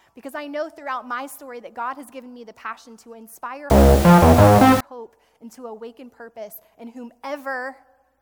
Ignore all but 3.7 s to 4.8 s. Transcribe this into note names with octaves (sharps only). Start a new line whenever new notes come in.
C#2
F3
E2
G#2
C4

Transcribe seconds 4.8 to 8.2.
hope and to awaken purpose in whomever